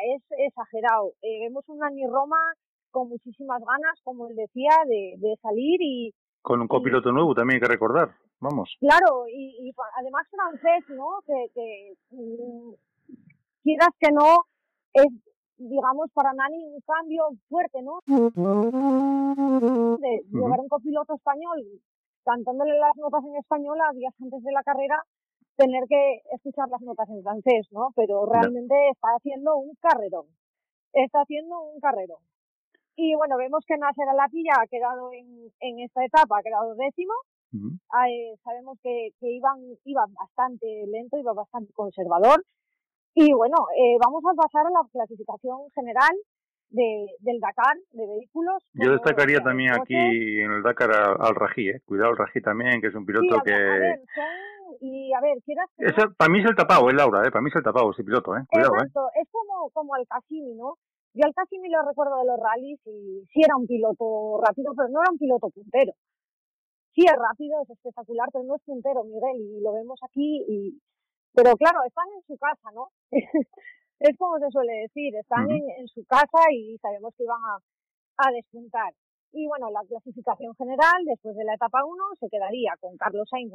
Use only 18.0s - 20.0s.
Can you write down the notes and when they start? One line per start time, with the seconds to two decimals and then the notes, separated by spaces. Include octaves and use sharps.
18.08 C#4
18.17 A#3
18.36 F3
18.45 G3
18.54 G#3
18.63 A#3
18.72 C4
18.81 C#4
18.90 C4
19.00 C#4
19.36 C#4
19.48 C4
19.61 A#3
19.68 C4
19.75 A#3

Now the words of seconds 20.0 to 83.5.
De llevar un copiloto español cantándole las notas en español a días antes de la carrera, tener que escuchar las notas en francés, ¿no? Pero realmente está haciendo un carrerón. Está haciendo un carrerón. Y bueno, vemos que Nasser Alatilla ha quedado en, en esta etapa, ha quedado décimo, sabemos que, que iban, iba bastante lento, iba bastante conservador. Y bueno, eh, vamos a pasar a la clasificación general de, del Dakar de vehículos. Yo destacaría también aquí en el Dakar al, Rají, eh. cuidado al Rají también, que es un piloto que... y a ver, quieras... para mí es el tapado, eh, Laura, eh, para mí es el tapado ese piloto, eh. cuidado. Exacto, es como, como al Cassini, ¿no? Yo al Cassini lo recuerdo de los rallies y sí era un piloto rápido, pero no era un piloto puntero sí es rápido, es espectacular, pero no es puntero, Miguel, y lo vemos aquí. y Pero claro, están en su casa, ¿no? es como se suele decir, están en, en, su casa y sabemos que iban a, a despuntar. Y bueno, la clasificación general, después de la etapa 1, se quedaría con Carlos Sainz